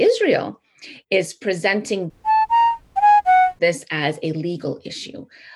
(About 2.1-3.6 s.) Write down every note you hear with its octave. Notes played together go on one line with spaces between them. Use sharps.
A5
A#5
G5
G#5
F#5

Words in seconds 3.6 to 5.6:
this as a legal issue.